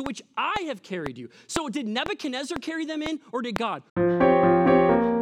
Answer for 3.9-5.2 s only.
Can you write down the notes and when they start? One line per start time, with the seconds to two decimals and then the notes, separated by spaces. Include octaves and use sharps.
3.96 F3
4.20 C4 G4 C#5
4.43 F3
4.66 C4 G4 C#5
4.89 A#3